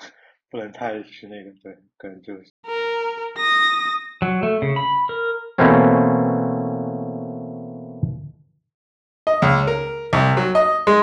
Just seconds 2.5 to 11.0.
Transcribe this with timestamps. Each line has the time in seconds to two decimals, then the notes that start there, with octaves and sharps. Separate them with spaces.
2.67 A#4
3.37 D#6 A#6
4.22 F#3
4.43 A3
4.62 C#3
4.76 B5
5.09 A#4
5.58 B2 E3 A3 A#3 C4 C#4
9.27 D#5
9.42 C#2
9.67 A#4
10.13 C2
10.37 F#3
10.55 D#5
10.87 G#3